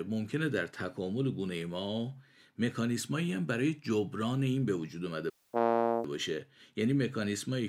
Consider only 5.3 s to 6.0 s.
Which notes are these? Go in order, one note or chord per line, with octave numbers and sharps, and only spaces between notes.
A#2